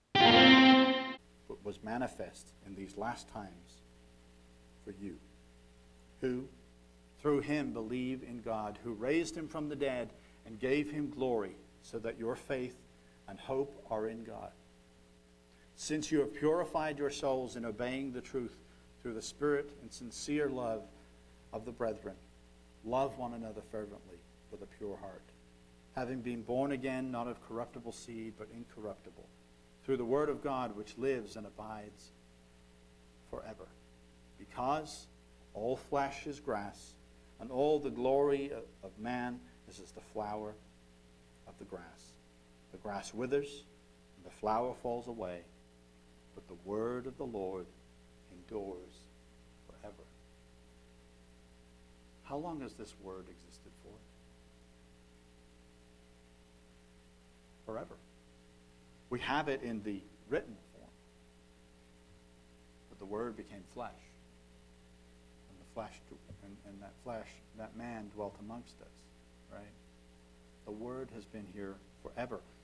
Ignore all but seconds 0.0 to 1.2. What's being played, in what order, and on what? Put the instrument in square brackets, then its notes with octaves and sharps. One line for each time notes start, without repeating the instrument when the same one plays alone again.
[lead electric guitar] G4
F4
A#3
F4
C4